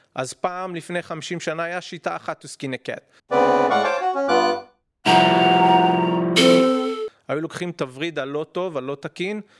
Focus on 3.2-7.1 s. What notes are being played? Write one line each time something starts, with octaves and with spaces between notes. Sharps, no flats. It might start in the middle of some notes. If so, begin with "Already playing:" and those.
D2 C#3 B3 C4 B4 D5
A2 G#3 D5 F5 F#5 C#6
C5 C#5 F5 G5 A5 D6
F#4
C#4
G2 B3 F4 D6 F#6
F3 G3 E4 F#5 A#5
C4 A4